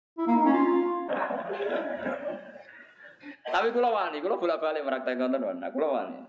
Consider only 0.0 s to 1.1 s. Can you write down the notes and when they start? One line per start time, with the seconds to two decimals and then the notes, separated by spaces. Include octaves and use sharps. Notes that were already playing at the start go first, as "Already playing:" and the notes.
0.18 E4
0.27 A#3
0.36 D#4
0.45 C#4
0.54 F4